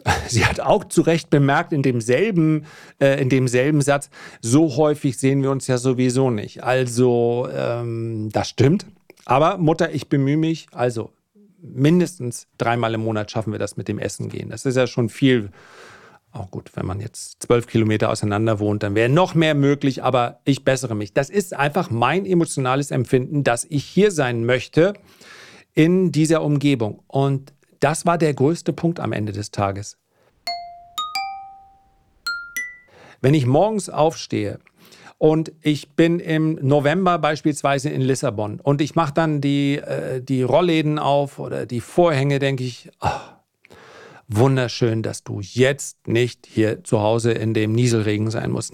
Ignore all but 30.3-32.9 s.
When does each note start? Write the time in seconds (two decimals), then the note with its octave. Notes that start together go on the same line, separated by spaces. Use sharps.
30.47 F5
30.98 D#6
31.15 G5
32.27 F6
32.56 B6